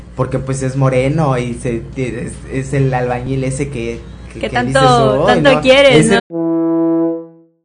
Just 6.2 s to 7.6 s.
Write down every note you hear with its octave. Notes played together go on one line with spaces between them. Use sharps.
E3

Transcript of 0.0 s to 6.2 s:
porque pues es moreno y se, es, es el albañil ese que que, Que tanto- "Ay, tanto quieres, Ese ¿no?